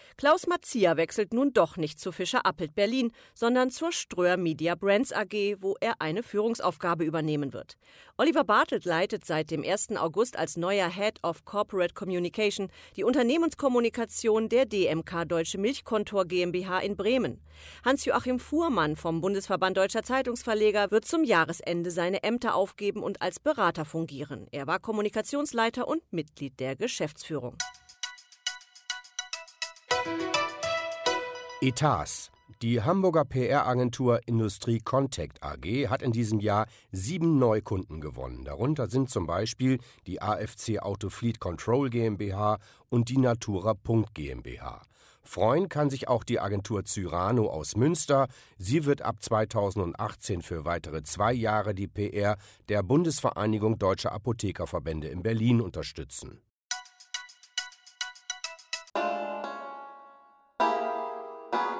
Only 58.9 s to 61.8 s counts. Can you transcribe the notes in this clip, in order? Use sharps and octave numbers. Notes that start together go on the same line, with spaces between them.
G#3 A3 D4 F4
C#4
A#3 E4 G4 G#4
F#3 B3 C#4 G#4